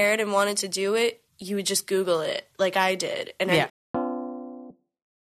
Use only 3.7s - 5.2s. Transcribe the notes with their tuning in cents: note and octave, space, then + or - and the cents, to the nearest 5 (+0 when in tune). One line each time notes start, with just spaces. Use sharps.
B3 +45 D4 -45 F4 -25